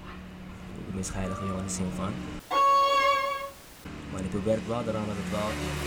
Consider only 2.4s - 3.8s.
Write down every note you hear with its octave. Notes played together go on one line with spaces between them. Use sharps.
C#5 C#6